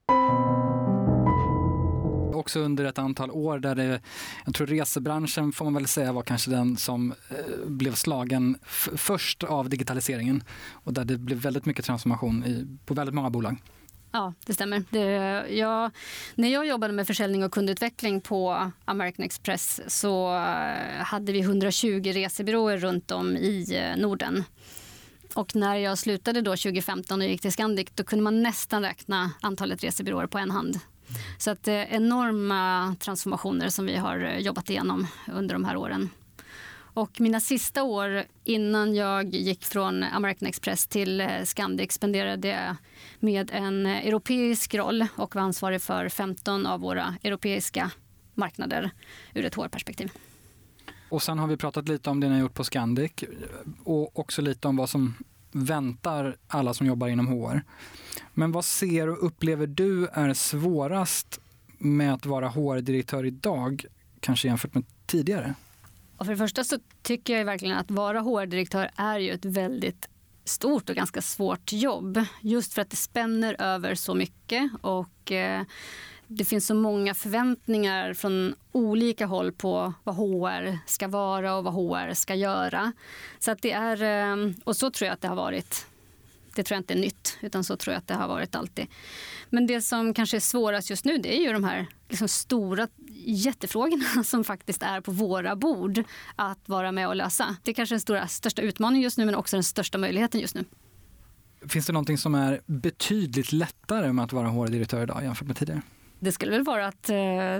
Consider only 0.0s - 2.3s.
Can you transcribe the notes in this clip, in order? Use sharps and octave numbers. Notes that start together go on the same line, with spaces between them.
C4 B5
B2
B2
B2
G3
B1
F1 B5
E2
F1
F1
F1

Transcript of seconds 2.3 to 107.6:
Också under ett antal år där det, jag tror resebranschen får man väl säga var kanske den som eh, blev slagen först av digitaliseringen och där det blev väldigt mycket transformation i, på väldigt många bolag. Ja, det stämmer. Det, jag, när jag jobbade med försäljning och kundutveckling på American Express så eh, hade vi 120 resebyråer runt om i eh, Norden. Och när jag slutade då 2015 och gick till Scandic då kunde man nästan räkna antalet resebyråer på en hand. Så att, är enorma transformationer som vi har jobbat igenom under de här åren. Och mina sista år innan jag gick från American Express till eh, Scandic spenderade jag med en eh, europeisk roll och var ansvarig för 15 av våra europeiska marknader ur ett HR-perspektiv. Och sen har vi pratat lite om det ni har gjort på Scandic eh, och också lite om vad som väntar alla som jobbar inom HR. Men vad ser och upplever du är svårast med att vara HR-direktör idag, kanske jämfört med tidigare? Och för det första så tycker jag verkligen att vara HR-direktör är ju ett väldigt stort och ganska svårt jobb. Just för att det spänner över så mycket och eh, det finns så många förväntningar från olika håll på vad HR ska vara och vad HR ska göra. Så att det är, eh, och så tror jag att det har varit. Det tror jag inte är nytt, utan så tror jag att det har varit alltid. Men det som kanske är svårast just nu det är ju de här liksom stora jättefrågorna som faktiskt är på våra bord att vara med och lösa. Det är kanske den stora, största utmaningen just nu men också den största möjligheten just nu. Finns det någonting som är betydligt lättare med att vara HR-direktör idag jämfört med tidigare? Det skulle väl vara att, eh,